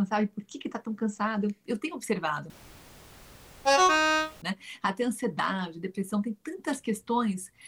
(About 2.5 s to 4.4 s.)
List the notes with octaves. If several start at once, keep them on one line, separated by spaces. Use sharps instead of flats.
C#4
F#4
D#4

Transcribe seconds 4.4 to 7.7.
né? Até ansiedade, depressão, tem tantas questões